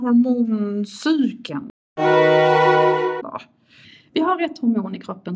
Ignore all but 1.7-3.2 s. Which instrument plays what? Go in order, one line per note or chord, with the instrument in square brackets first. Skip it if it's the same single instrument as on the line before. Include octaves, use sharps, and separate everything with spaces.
[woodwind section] D#3 [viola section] F#4 A#4 B4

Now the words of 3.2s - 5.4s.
då? Vi har ett hormon i kroppen